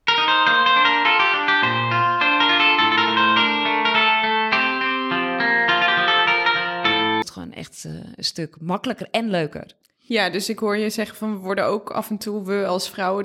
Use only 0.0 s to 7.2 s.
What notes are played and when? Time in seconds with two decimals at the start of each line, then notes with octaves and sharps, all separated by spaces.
0.08 A#4
0.18 D#4
0.28 C5
0.47 A#3 C5
0.66 C5
0.76 D4
0.85 A#4
1.05 F4 A4
1.20 G4
1.34 D4
1.48 G4
1.63 A#2 C5
1.91 F4
2.21 D4 C5
2.40 A#4
2.49 F4
2.60 A4
2.79 A2 A4
2.92 A4
2.98 A#4
3.07 A3
3.17 C5
3.36 D4 A#4
3.65 A3
3.85 A#4
3.94 A3 A4
4.23 A3
4.52 C4 G4
4.81 C4
5.11 F3
5.40 A#3
5.68 F3 F4
5.82 F4
5.88 G4
5.97 F3
6.08 A4
6.27 F3 A#4
6.46 A#4
6.56 F3
6.84 A2 A4